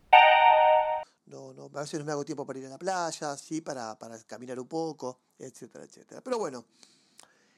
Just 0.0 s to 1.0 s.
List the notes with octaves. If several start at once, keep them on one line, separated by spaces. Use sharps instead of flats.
D#5 F#5 G5 A5 A#5